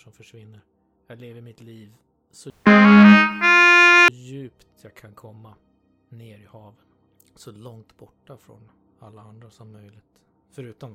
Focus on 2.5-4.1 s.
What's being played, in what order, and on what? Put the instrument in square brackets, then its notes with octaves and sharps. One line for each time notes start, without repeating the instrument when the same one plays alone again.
[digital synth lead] G#3 [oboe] C4
[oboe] C#4
D#4
F4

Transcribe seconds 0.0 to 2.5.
som försvinner. Jag lever mitt liv så